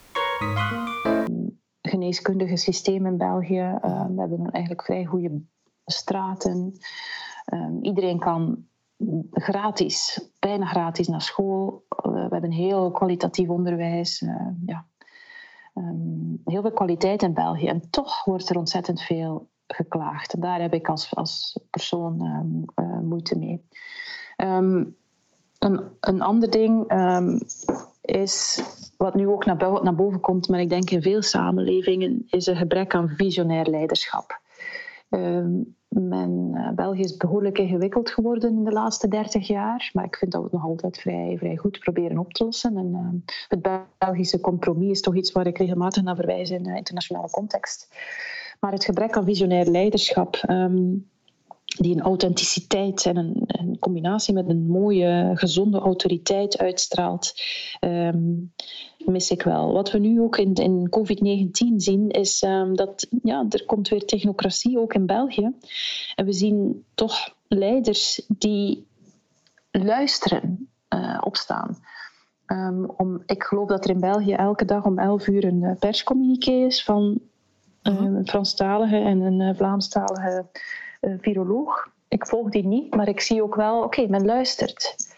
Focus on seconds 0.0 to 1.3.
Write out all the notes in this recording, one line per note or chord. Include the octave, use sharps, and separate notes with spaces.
A#4 B4 C#5 A#5 C6 C#6
G#2 D#6 B6
F5 C6 C#6 D#6 F#6
A#3
D6
A3 C#4 E4 C5 D#5 E5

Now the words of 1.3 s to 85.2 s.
geneeskundige systeem in België. we hebben eigenlijk vrij goede straten. Um, iedereen kan gratis, bijna gratis naar school. Uh, we hebben heel kwalitatief onderwijs. Uh, ja. Um, heel veel kwaliteit in België. En toch wordt er ontzettend veel geklaagd. En daar heb ik als, als persoon um, uh, moeite mee. een, een ander ding is, wat nu ook naar, naar boven komt, maar ik denk in veel samenlevingen, is een gebrek aan visionair leiderschap. Men, uh, België is behoorlijk ingewikkeld geworden in de laatste 30 jaar, maar ik vind dat we het nog altijd vrij, vrij goed proberen op te lossen. En, uh, het Belgische compromis is toch iets waar ik regelmatig naar verwijs in uh, internationale context. Maar het gebrek aan visionair leiderschap. Um, die een authenticiteit en een, een, combinatie met een mooie, gezonde autoriteit uitstraalt, um, mis ik wel. Wat we nu ook in, in COVID-19 zien, is um, dat ja, er komt weer technocratie ook in België. En we zien toch leiders die luisteren uh, opstaan. Um, om, ik geloof dat er in België elke dag om 11 uur een uh, perscommuniqué is van uh, een Franstalige en een uh, Vlaamstalige viroloog. Ik volg die niet, maar ik zie ook wel, oké, men luistert.